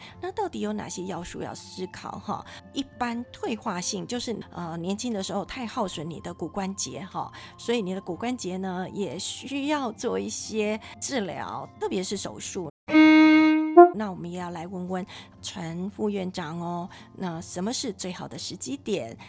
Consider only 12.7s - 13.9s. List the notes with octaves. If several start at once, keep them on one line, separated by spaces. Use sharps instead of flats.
D#4
F4